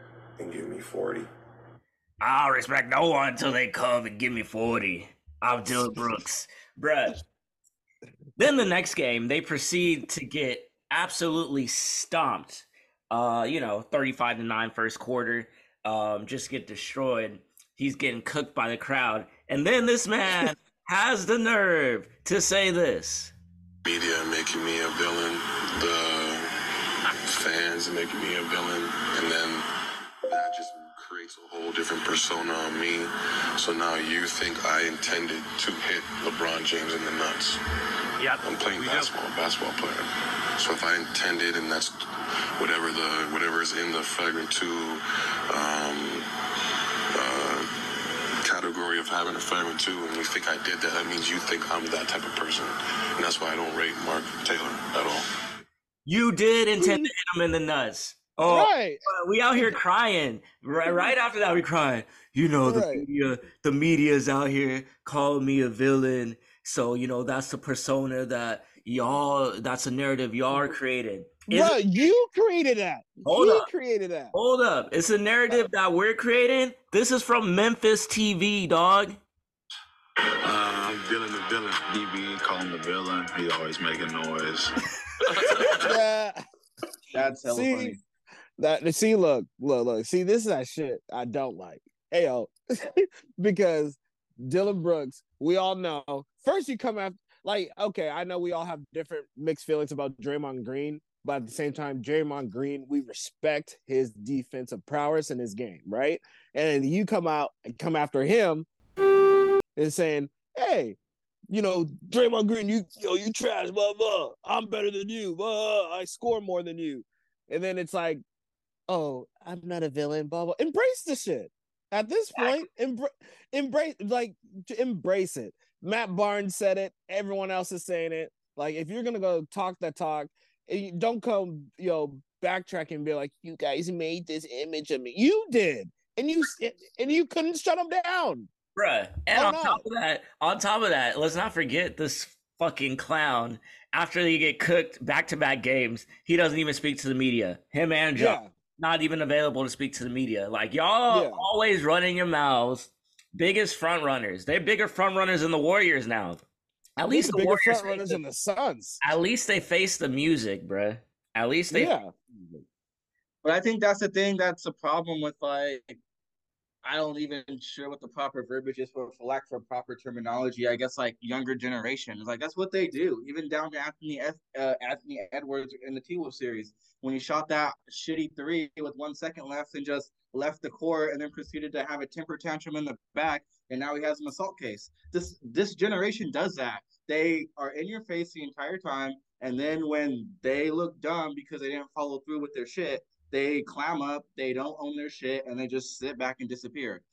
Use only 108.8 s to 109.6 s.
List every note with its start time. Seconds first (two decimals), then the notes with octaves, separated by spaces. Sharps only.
108.99 G4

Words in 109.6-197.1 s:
and saying, hey, you know, Draymond Green, you yo, you trash, blah blah. I'm better than you, blah. I score more than you. And then it's like, oh, I'm not a villain, blah blah. Embrace the shit. At this point, embra- embrace like to embrace it. Matt Barnes said it. Everyone else is saying it. Like, if you're gonna go talk that talk, eh, don't come, you know, backtrack and be like, "You guys made this image of me." You did, and you eh, and you couldn't shut them down. Bruh. And Oh, on no. top of that, on top of that, let's not forget this fucking clown. After they get cooked back to back games, he doesn't even speak to the media. Him and Joe. Yeah, not even available to speak to the media. Like y'all Yeah. always running your mouths. Biggest front runners. They're bigger front runners than the Warriors now. At least the bigger Warriors. front face runners the- than the Suns. at least they face the music, bruh. At least they. Yeah, But I think that's the thing that's a problem with like I don't even sure what the proper verbiage is for, for lack of proper terminology. I guess like younger generations, like that's what they do. Even down to Anthony F, uh, Anthony Edwards in the T Wolf series when he shot that shitty three with one second left and just left the court and then proceeded to have a temper tantrum in the back, and now he has an assault case. This this generation does that. They are in your face the entire time, and then when they look dumb because they didn't follow through with their shit, they clam up, they don't own their shit, and they just sit back and disappear.